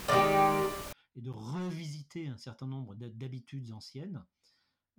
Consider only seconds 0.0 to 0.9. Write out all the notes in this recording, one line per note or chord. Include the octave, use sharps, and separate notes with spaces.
D#3 G#3 D#4 G4 D5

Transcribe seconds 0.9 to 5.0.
et de revisiter un certain nombre d'habitudes anciennes